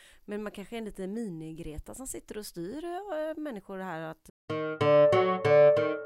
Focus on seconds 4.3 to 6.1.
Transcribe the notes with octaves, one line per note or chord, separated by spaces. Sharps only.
D#3
D3
F#3
D3
D#3